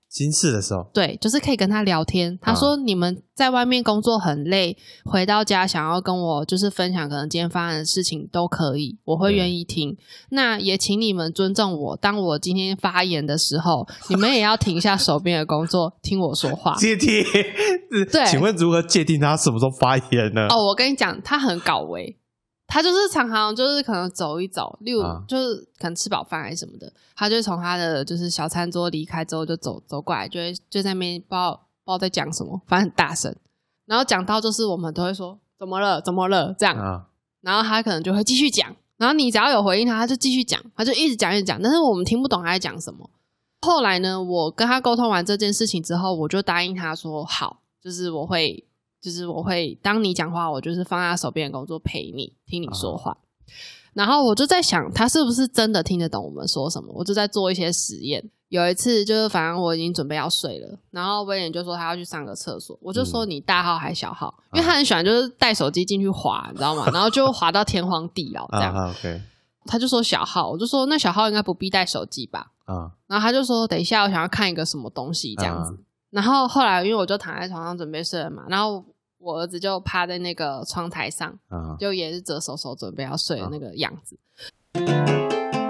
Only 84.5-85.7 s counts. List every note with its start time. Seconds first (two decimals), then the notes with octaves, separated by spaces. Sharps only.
84.75 F3 F4
84.87 D3 A3 F4 B4
85.06 C4 G#4 C#5 E5
85.30 A4 G5 C6
85.52 A3 C4